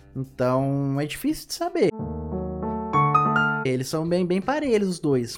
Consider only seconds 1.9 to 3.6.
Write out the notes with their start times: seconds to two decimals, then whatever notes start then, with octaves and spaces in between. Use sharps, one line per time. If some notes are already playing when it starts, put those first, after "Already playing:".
Already playing: A3
1.99 D#2
2.32 F#3
2.62 A3
2.93 D3 C#6
3.15 D#6
3.25 A3
3.36 F6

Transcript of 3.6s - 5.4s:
Eles são bem, bem parelhos os dois.